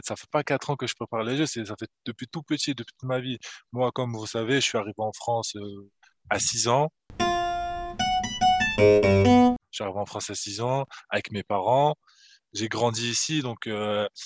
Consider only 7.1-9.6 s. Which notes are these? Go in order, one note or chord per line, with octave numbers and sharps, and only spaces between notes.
F4
F#5
B5
F#5
A5
G#2
G2
B3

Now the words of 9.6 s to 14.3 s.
Suis arrivé en France à 6 ans avec mes parents. J'ai grandi ici, donc euh,